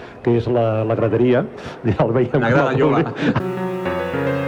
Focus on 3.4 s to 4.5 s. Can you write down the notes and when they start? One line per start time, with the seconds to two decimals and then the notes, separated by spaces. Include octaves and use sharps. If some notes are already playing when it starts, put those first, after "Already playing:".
Already playing: C3 F3 F#3
3.57 F#3
3.85 F2 C#5
3.99 B4
4.13 C#3 A#4
4.27 C5